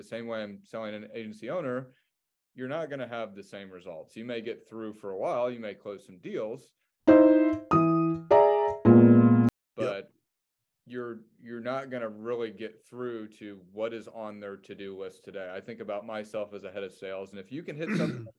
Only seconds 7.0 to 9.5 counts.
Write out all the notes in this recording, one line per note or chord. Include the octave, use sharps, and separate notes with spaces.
D#4 E4 C5 E5
E3 D#6
G#4 D5 E5 A#5
A#2 G#3 B3 F4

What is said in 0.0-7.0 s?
same way I'm selling an agency owner, you're not going to have the same results. You may get through for a while, you may close some deals,